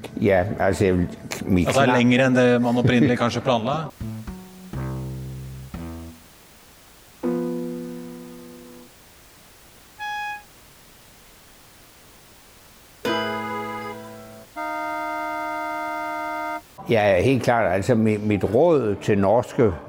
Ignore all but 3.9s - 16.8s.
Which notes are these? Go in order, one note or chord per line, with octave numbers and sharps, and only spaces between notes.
A2
F#3
C2
E2
F3 B3
G#5
A2 E4 G#4 A#4 B4 G6
D#4 F5